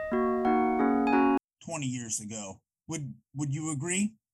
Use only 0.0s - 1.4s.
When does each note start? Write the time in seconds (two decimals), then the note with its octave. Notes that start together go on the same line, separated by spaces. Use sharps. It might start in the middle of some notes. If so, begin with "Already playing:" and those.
Already playing: D#5
0.12 A#3 F#4
0.45 A#3 D#4 F#4 F#5
0.79 A#3 C#4 G#4
1.07 G#5
1.13 A#3 C#4 F#4 A#5